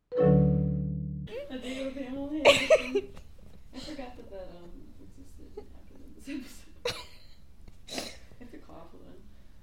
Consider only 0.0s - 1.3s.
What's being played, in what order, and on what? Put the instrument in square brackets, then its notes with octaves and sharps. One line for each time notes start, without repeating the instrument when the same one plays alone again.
[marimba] B4
D2 D3 F#3 C#4 E4 A4 C#5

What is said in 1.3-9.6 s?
A date with Pamela Anderson. I forgot that that um existed after this episode. I have to cough